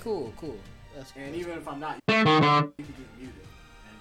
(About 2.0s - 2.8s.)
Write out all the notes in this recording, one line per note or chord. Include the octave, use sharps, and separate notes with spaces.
A3
D#3
D3